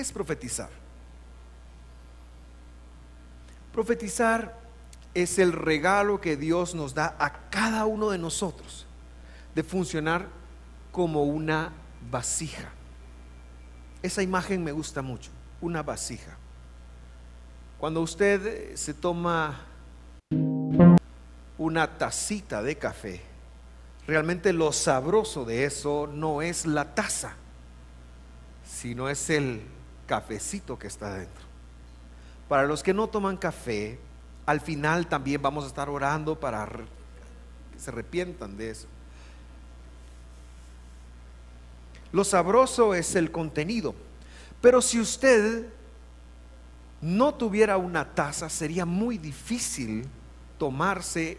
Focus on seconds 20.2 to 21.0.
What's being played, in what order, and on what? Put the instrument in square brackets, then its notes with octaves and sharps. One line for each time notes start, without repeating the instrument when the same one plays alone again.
[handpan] D#3 C4 D#4
D#3 C4 D#4
[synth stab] F3